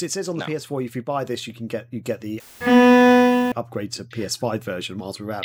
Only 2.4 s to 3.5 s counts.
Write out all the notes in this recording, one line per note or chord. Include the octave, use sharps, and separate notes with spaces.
B3